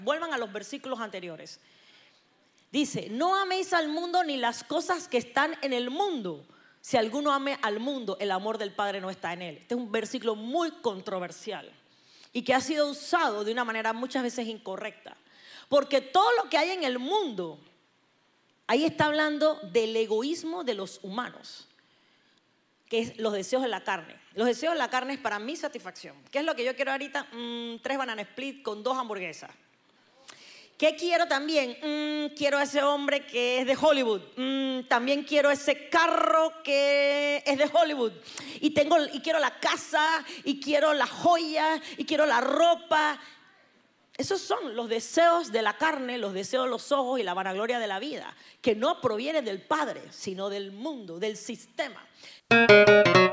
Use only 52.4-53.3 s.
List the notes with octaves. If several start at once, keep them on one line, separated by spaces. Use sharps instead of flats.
A#3
G#3
G#3
F3
F#3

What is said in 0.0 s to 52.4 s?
Vuelvan a los versículos anteriores. Dice, no améis al mundo ni las cosas que están en el mundo. Si alguno ame al mundo, el amor del Padre no está en él. Este es un versículo muy controversial y que ha sido usado de una manera muchas veces incorrecta. Porque todo lo que hay en el mundo, ahí está hablando del egoísmo de los humanos, que es los deseos de la carne. Los deseos de la carne es para mi satisfacción. ¿Qué es lo que yo quiero ahorita? Mm, tres banana split con dos hamburguesas. ¿Qué quiero también? Mm, quiero ese hombre que es de Hollywood. Mm, también quiero ese carro que es de Hollywood. Y, tengo, y quiero la casa, y quiero la joya, y quiero la ropa. Esos son los deseos de la carne, los deseos de los ojos y la vanagloria de la vida, que no provienen del Padre, sino del mundo, del sistema.